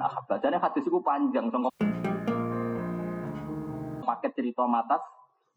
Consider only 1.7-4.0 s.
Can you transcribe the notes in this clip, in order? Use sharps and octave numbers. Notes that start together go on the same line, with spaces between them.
A#1 G#3
G3 G#3
A#2 A#3
C4
A#1
G#3
D2
D#3
C3